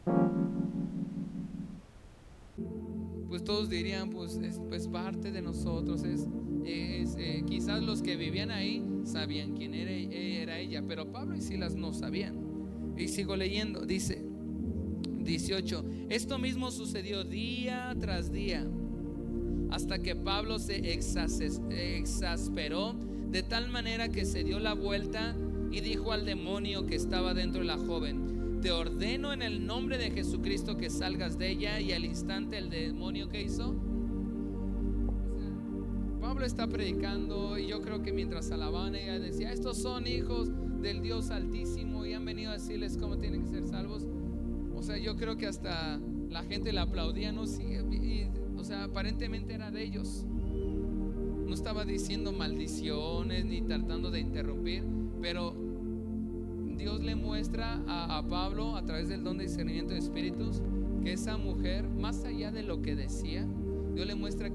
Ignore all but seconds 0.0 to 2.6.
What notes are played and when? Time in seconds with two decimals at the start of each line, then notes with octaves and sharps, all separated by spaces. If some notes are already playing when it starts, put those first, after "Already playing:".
0.07 D#3 F3 G3 G#3 A#3 C#4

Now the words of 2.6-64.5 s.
pues todos dirían, pues es pues parte de nosotros, es, eh, quizás los que vivían ahí sabían quién era, era ella, pero Pablo y Silas no sabían. Y sigo leyendo, dice, 18. Esto mismo sucedió día tras día hasta que Pablo se exasperó de tal manera que se dio la vuelta y dijo al demonio que estaba dentro de la joven, te ordeno en el nombre de Jesucristo que salgas de ella y al instante el demonio que hizo. Pablo está predicando y yo creo que mientras alababan ella decía, estos son hijos del Dios altísimo y han venido a decirles cómo tienen que ser salvos. O sea, yo creo que hasta la gente le aplaudía, ¿no? Sí, o sea, aparentemente era de ellos. No estaba diciendo maldiciones ni tratando de interrumpir, pero Dios le muestra a, Pablo a través del don de discernimiento de espíritus que esa mujer, más allá de lo que decía, Dios le muestra